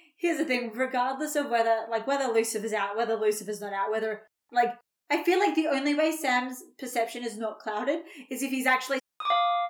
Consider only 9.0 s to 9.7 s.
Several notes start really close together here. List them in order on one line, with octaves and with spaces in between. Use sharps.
D#6 D6 F5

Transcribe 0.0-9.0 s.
here's the thing, regardless of whether, like, whether Lucifer's out, whether Lucifer's not out, whether, like, I feel like the only way Sam's perception is not clouded is if he's actually